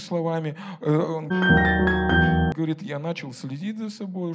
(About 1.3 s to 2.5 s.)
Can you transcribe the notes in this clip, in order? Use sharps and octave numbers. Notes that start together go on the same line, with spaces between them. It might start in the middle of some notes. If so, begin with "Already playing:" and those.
Already playing: F#3 G6
G6
D#2
A#6
A6
F#3
G#6
E2 G6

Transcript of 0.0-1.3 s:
словами, э, он